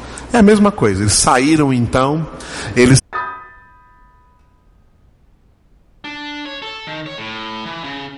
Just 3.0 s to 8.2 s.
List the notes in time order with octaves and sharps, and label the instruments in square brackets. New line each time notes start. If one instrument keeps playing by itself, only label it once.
[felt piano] B5 D#6 G6 A6
[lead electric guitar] D4
C#5
A4
D#3
C#5
A2
E3
C#3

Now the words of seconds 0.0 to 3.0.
É a mesma coisa. Eles saíram então, eles